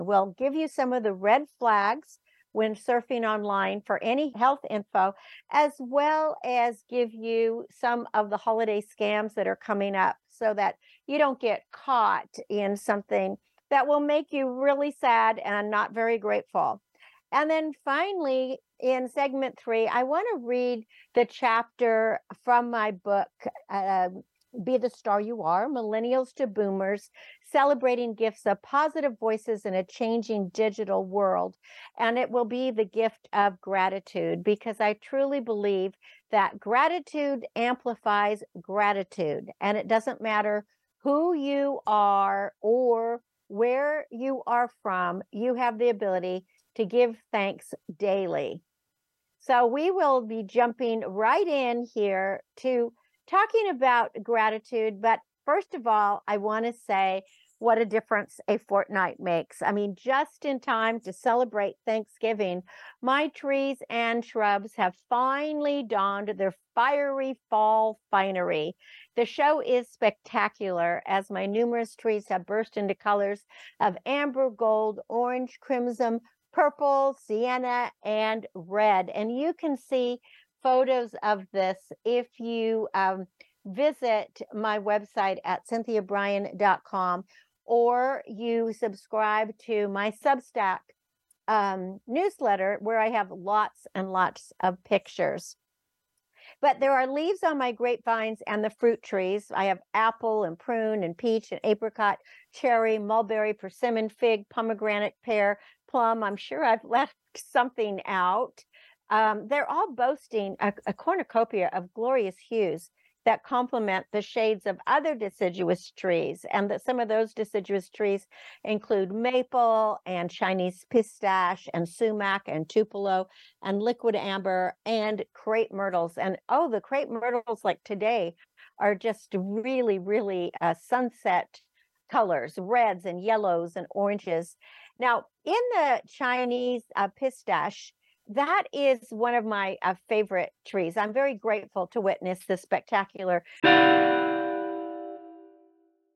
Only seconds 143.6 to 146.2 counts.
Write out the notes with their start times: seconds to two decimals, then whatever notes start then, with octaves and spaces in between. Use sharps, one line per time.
143.64 E4 G4 D5 F5 F#5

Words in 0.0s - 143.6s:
We'll give you some of the red flags when surfing online for any health info, as well as give you some of the holiday scams that are coming up so that you don't get caught in something that will make you really sad and not very grateful. And then finally, in segment three, I want to read the chapter from my book, uh, Be the Star You Are Millennials to Boomers, celebrating gifts of positive voices in a changing digital world. And it will be the gift of gratitude because I truly believe that gratitude amplifies gratitude. And it doesn't matter who you are or where you are from, you have the ability to give thanks daily. So we will be jumping right in here to talking about gratitude. But first of all, I want to say what a difference a fortnight makes. I mean, just in time to celebrate Thanksgiving, my trees and shrubs have finally donned their fiery fall finery. The show is spectacular as my numerous trees have burst into colors of amber, gold, orange, crimson, purple, sienna, and red. And you can see photos of this if you um, visit my website at cynthiabrian.com or you subscribe to my Substack um, newsletter where I have lots and lots of pictures. But there are leaves on my grapevines and the fruit trees. I have apple and prune and peach and apricot, cherry, mulberry, persimmon, fig, pomegranate, pear, plum. I'm sure I've left something out. Um, they're all boasting a, a cornucopia of glorious hues that complement the shades of other deciduous trees. And that some of those deciduous trees include maple and Chinese pistache and sumac and tupelo and liquid amber and crepe myrtles. And oh, the crepe myrtles like today are just really, really uh, sunset colors, reds and yellows and oranges. Now, in the Chinese uh, pistache, that is one of my uh, favorite trees. I'm very grateful to witness the spectacular